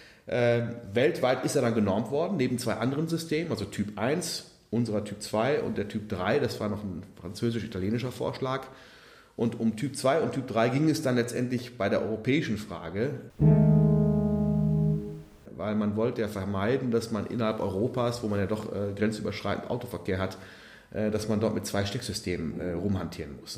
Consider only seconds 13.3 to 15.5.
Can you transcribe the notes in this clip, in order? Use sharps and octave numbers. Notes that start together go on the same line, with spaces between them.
D#2 D#3 G#3 A3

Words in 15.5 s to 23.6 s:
weil man wollte ja vermeiden, dass man innerhalb Europas, wo man ja doch äh, grenzüberschreitend Autoverkehr hat, dass man dort mit zwei Stecksystemen äh, rumhantieren muss.